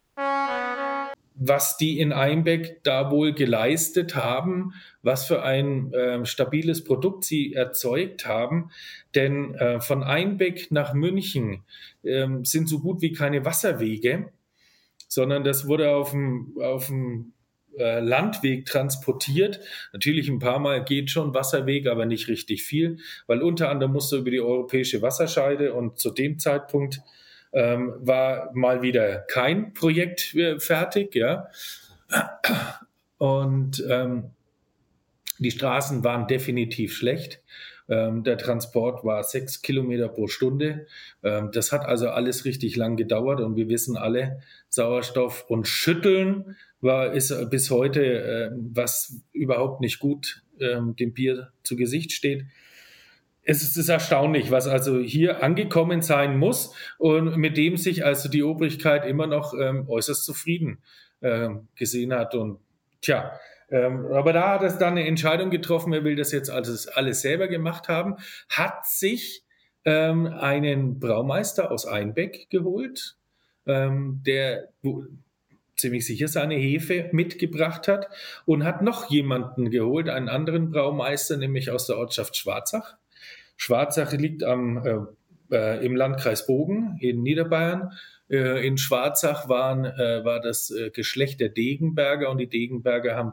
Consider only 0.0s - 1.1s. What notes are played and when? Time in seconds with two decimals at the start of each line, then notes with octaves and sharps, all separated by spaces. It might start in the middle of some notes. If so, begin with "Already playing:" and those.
0.18 C#4
0.48 B3
0.76 C#4